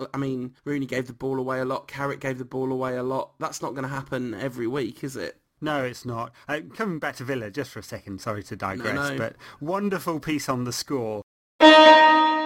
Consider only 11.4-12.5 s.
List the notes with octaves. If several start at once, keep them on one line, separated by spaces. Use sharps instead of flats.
D#4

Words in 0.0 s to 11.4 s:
I mean, Rooney gave the ball away a lot. Carrick gave the ball away a lot. That's not going to happen every week, is it? No, it's not. Uh, coming back to Villa just for a second, sorry to digress, no, no. but wonderful piece on the score.